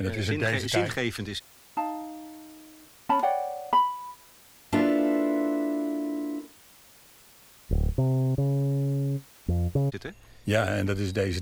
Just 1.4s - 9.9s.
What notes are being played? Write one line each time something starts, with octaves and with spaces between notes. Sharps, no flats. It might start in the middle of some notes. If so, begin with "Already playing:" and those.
D#4 F5 A5
C#4 A5 B5
C#5 D5 F#5 G5
B5
A#3 D4 E4 F4 A4 B4
D1
C3
C#3
F2
C#3